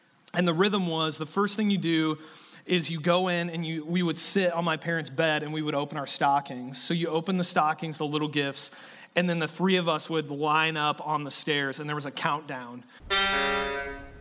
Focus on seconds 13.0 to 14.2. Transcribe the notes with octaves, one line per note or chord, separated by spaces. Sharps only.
G3
C#3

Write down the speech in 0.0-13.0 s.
and the rhythm was the first thing you do is you go in and you, we would sit on my parents' bed and we would open our stockings. So you open the stockings, the little gifts, and then the three of us would line up on the stairs and there was a countdown.